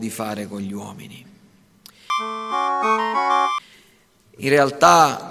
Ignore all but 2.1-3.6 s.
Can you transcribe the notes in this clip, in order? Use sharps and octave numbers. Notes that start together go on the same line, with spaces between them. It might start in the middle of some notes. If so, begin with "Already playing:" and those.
Already playing: C6 D6
A3
C#4 F#4
A3 C#6 D#6
A#5 C6
C#4 F#4 B5 C#6
C6 D6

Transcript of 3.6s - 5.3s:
In realtà